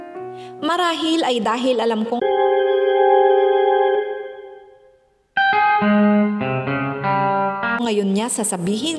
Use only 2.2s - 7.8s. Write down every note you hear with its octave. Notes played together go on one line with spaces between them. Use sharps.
G4 G#4 C5 G5 G#5
G5
G#4
G#3
C3
C#3
G3
A#3